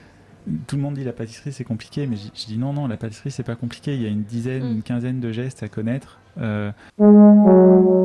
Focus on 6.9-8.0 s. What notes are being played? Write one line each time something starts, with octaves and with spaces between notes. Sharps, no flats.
G#3
F#3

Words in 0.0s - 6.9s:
tout le monde dit la pâtisserie c'est compliqué, mais je dis non, non, la pâtisserie c'est pas compliqué. Il y a une dizaine, mm. une quinzaine de gestes à connaître, euh,